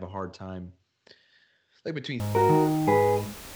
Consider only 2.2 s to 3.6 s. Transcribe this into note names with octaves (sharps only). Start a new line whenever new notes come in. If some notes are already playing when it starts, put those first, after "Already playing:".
Already playing: G#2
F#4 A#4
D#3
G#2 G#4 B4